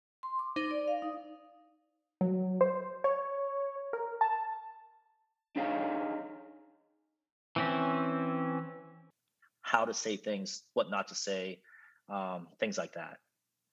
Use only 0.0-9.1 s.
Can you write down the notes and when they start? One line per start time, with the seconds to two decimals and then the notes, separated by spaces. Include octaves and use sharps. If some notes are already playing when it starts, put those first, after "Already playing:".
0.23 C6
0.39 D6
0.56 D#4 C5
0.71 D5
0.88 F5
1.02 D#4
2.21 F#3
2.61 C5
3.04 C#5
3.93 A#4
4.21 A5
5.56 D4 D#4 G#4 C#5 F5
7.56 E3 C4 C#4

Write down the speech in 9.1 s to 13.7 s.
how to say things, what not to say, um, things like that.